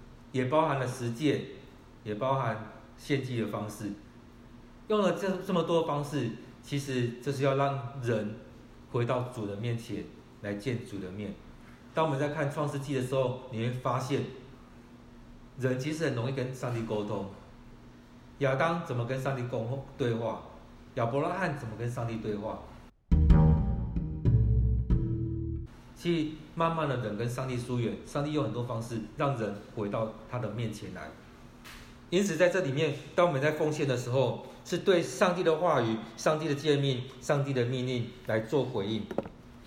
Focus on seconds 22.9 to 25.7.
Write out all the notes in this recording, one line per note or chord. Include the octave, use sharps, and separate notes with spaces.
D#2
D#2 G#3
A#1
D#2
B1 A2
D#1 E4